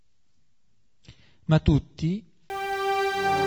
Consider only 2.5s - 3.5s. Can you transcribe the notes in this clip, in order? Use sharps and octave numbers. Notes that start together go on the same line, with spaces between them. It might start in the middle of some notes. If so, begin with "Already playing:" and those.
Already playing: G4 G5
F#2 D3 F#3